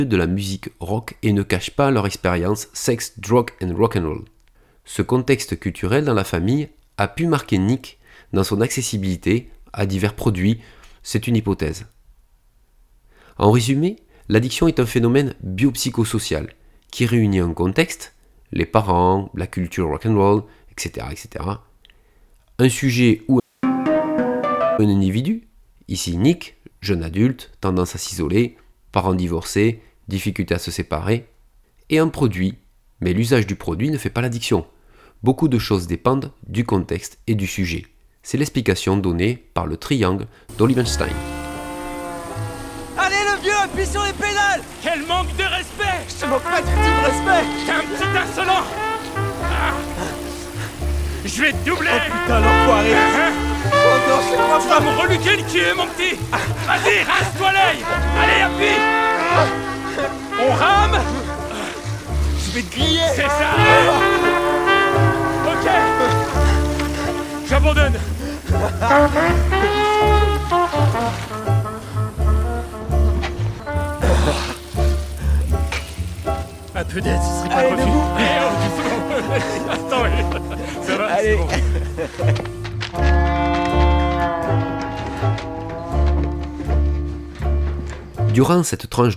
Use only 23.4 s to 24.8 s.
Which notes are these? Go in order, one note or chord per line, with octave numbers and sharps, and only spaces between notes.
C4
D#4
B3
D5
E5